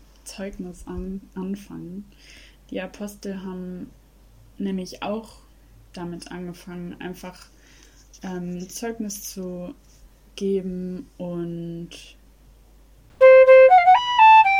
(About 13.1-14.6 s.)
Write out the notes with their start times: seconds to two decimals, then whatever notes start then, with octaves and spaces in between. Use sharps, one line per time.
13.20 C5
13.46 C5
13.69 F#5
13.77 F5
13.85 F#5
13.94 B5
14.18 A5
14.44 G5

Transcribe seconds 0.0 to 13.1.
Zeugnis an, anfangen. Die Apostel haben nämlich auch damit angefangen, einfach ähm, Zeugnis zu geben und